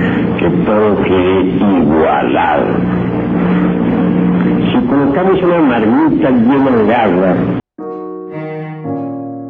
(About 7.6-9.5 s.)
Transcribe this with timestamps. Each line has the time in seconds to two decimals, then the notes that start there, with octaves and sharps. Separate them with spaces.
7.78 F#3 D#4 F#4 A#4
8.31 D#3
8.84 A#2 A#3 C#4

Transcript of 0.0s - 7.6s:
que todo quede igualado. Si colocamos una marmita llena de agua